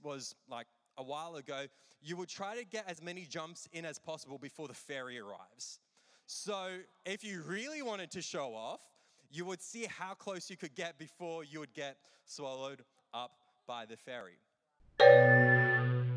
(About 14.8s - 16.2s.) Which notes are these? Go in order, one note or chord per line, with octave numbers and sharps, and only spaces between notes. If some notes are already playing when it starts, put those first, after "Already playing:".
B2 A4 B4 C#5 D5 G5 A6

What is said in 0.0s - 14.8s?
was like a while ago, you would try to get as many jumps in as possible before the ferry arrives. So if you really wanted to show off, you would see how close you could get before you would get swallowed up by the ferry.